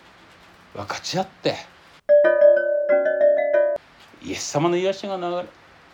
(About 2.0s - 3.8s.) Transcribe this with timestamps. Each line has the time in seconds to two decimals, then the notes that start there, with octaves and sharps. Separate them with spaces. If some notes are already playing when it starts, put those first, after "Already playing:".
2.09 D5
2.24 F4 A4 C#5 D#5
2.41 D5
2.57 C#5
2.89 C#4 F#4 B4 D5
3.05 C#5 D#5
3.21 D5 E5
3.37 D#5 F5
3.54 F4 A4 C#5 D5 E5